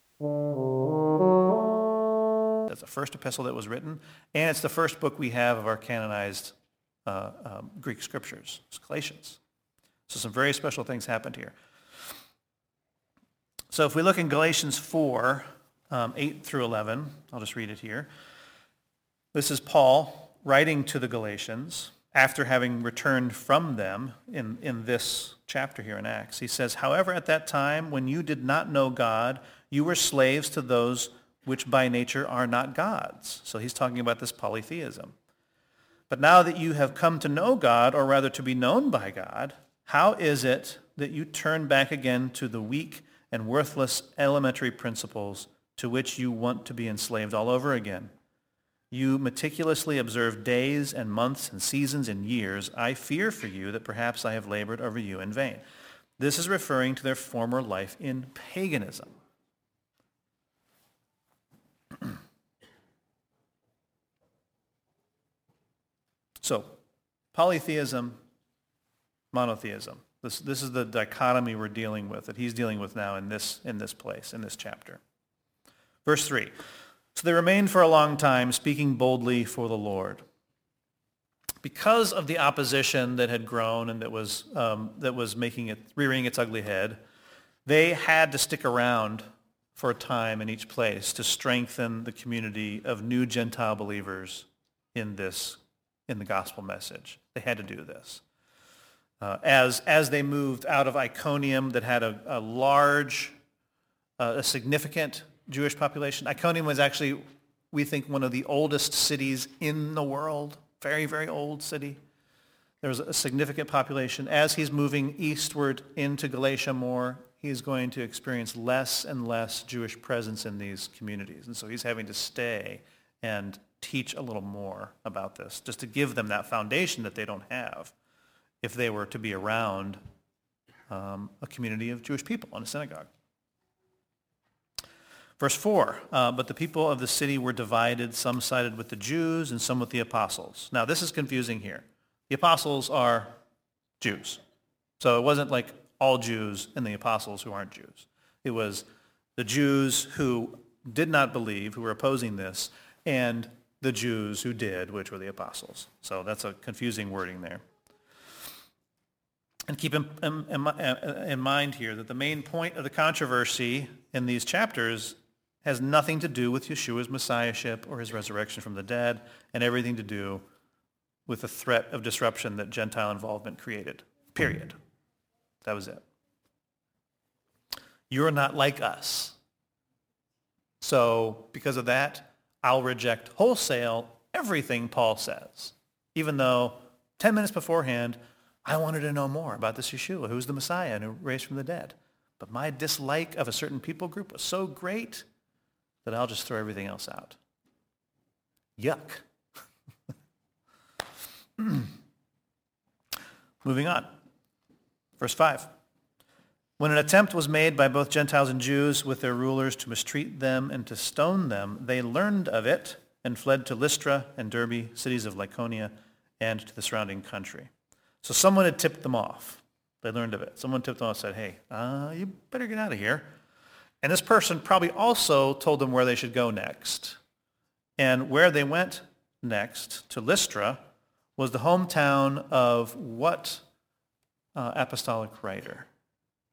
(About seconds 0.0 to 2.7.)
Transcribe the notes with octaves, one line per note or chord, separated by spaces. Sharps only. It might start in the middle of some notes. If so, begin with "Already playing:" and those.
D3
C3
D#3
F#3
A3